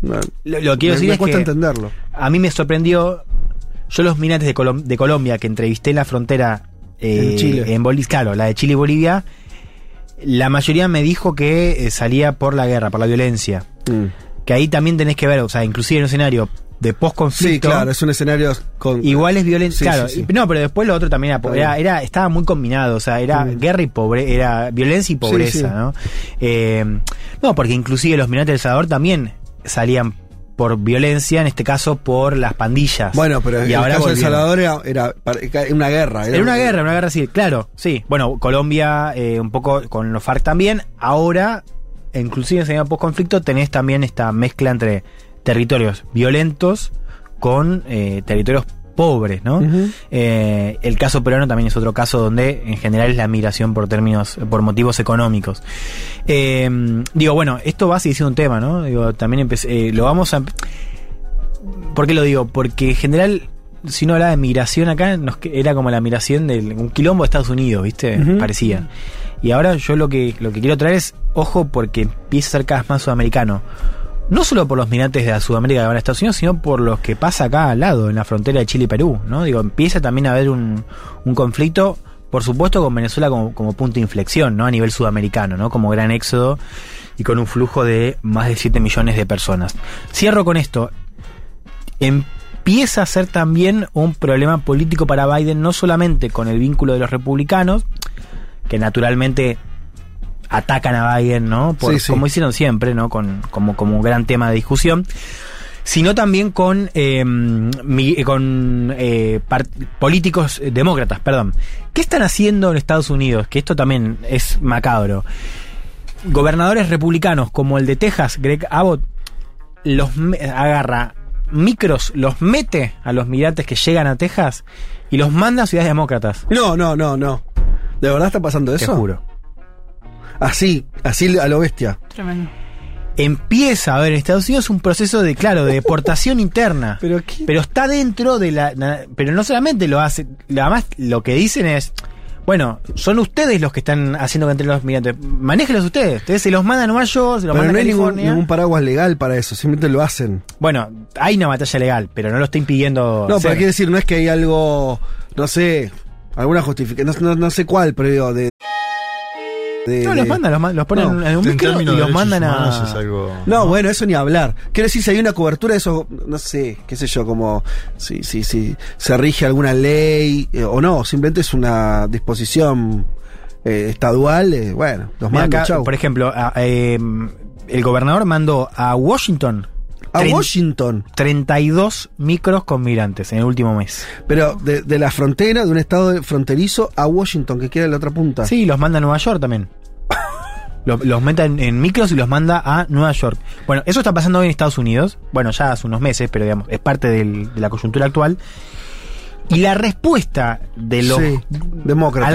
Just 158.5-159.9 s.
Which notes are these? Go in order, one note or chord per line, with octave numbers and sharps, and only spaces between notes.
D#5 G#5
D#4 A4